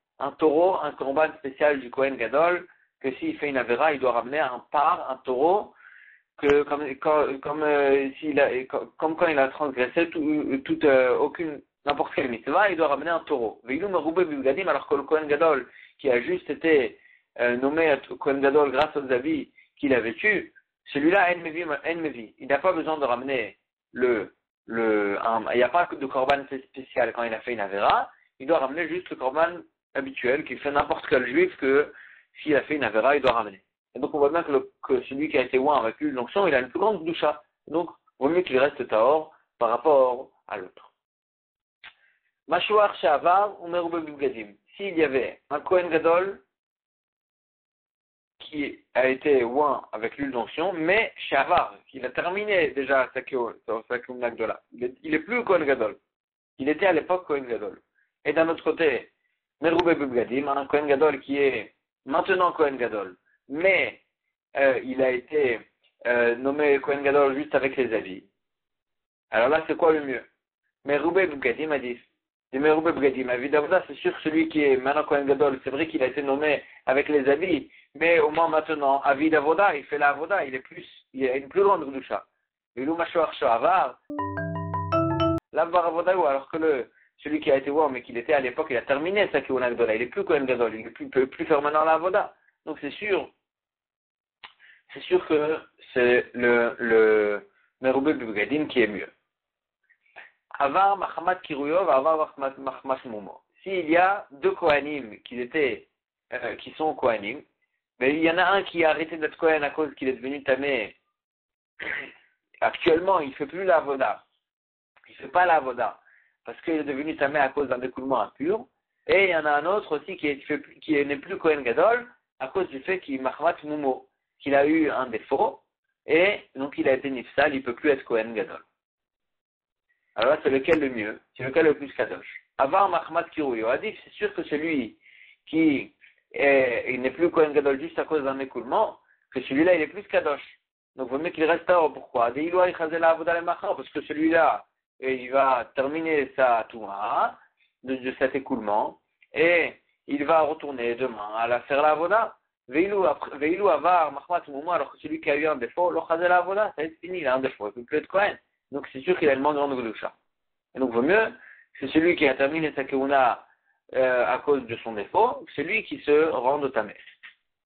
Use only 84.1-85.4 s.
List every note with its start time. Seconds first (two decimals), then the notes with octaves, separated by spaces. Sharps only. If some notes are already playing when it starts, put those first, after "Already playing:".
Already playing: D4 D5
84.19 G2
84.37 E3
84.55 G2
84.74 G2
84.92 C#3 E4 E5
85.10 F2
85.20 E4 E5